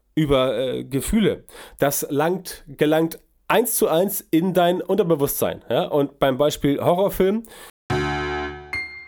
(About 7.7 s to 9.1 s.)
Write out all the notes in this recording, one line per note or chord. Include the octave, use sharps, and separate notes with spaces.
D2
C7